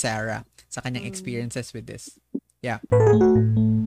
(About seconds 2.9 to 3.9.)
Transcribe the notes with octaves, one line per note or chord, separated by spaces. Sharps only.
A2 B4
A4
G#4
A3
F#4
A2
A3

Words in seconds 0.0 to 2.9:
Sarah sa kanyang mm. experiences with this. Yeah,